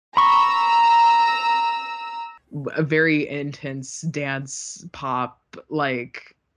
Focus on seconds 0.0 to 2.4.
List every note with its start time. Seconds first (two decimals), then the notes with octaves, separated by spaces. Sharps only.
0.17 A#5 B5 C#6 E6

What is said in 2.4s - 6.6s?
a very intense dance pop. Like,